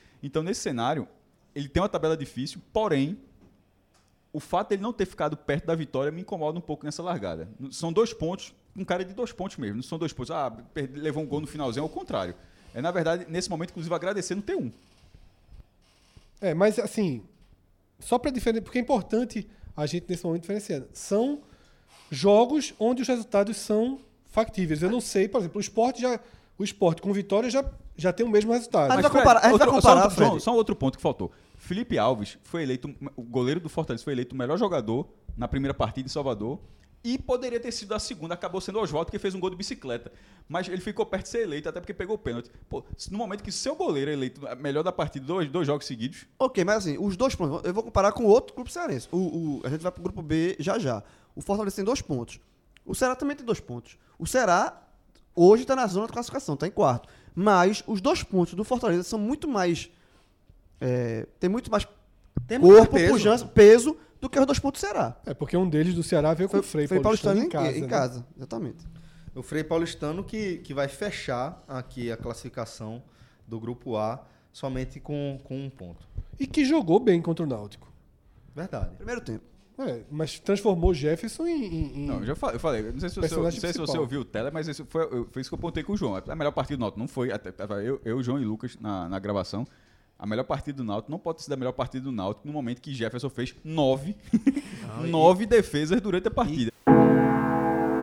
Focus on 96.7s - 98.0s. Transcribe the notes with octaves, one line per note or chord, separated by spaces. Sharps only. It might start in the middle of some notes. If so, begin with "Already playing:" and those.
D2 C3 E3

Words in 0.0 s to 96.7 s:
Então, nesse cenário, ele tem uma tabela difícil, porém, o fato dele não ter ficado perto da vitória me incomoda um pouco nessa largada. São dois pontos, um cara de dois pontos mesmo. Não são dois pontos, ah, perde- levou um gol no finalzinho, ao contrário. É, na verdade, nesse momento, inclusive, agradecer no T1. É, mas assim, só para diferenciar, porque é importante a gente nesse momento diferenciar. São jogos onde os resultados são factíveis. Eu não sei, por exemplo, o esporte já. O esporte com vitória já, já tem o mesmo resultado. Ah, Mas, vai Fred, comparar- a gente vai outro- comparar, só, só, só outro ponto que faltou. Felipe Alves foi eleito, o goleiro do Fortaleza foi eleito o melhor jogador na primeira partida em Salvador E poderia ter sido a segunda, acabou sendo o Oswaldo que fez um gol de bicicleta. Mas ele ficou perto de ser eleito, até porque pegou o pênalti. Pô, no momento que seu goleiro é eleito melhor da partida, dois, dois jogos seguidos, Ok, mas assim, os dois pontos. Eu vou comparar com outro grupo cearense. O, o- a gente vai pro grupo B já já. O Fortaleza tem dois pontos. O Ceará também tem dois pontos. O Ceará hoje tá na zona de classificação, tá em quarto. Mas os dois pontos do Fortaleza são muito mais. É, tem muito mais Tem corpo, peso. pujança, peso do que os dois pontos do Ceará. É, porque um deles do Ceará veio com o Frei, Frei Paulistano, Paulistano em casa. em né? casa, exatamente. O Frei Paulistano que, que vai fechar aqui a classificação do grupo A somente com, com um ponto. E que jogou bem contra o Náutico. Verdade. Primeiro tempo. É, mas transformou Jefferson em. em- em- Não, eu já falei, eu falei, não sei se você, não sei se você ouviu o tele, mas isso foi, foi isso que eu apontei com o João. A melhor partida do Náutico não foi, até, eu, eu, João e Lucas na, na gravação. A melhor partida do Náutico não pode ser a melhor partida do Náutico no momento que Jefferson fez nove, nove defesas durante a partida.